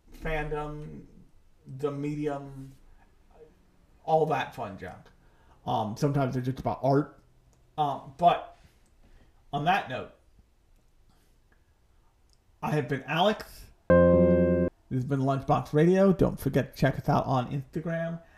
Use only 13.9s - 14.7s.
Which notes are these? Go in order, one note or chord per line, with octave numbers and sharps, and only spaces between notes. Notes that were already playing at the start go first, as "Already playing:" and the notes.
Already playing: F2 C5
F#3